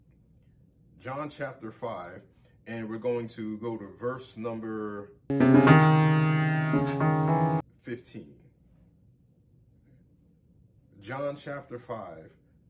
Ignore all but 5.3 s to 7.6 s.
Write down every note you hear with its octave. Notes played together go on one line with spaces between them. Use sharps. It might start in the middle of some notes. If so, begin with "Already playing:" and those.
Already playing: C#3
C3
C#3
D#3
C#3
D#3
E3